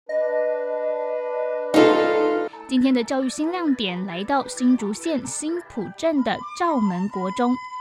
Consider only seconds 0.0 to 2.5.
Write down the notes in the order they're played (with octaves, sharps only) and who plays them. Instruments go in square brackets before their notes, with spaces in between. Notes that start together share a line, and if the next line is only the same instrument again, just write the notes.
[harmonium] D4 B4 [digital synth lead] D#5
[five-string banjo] D#4 A4 [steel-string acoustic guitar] F4 F5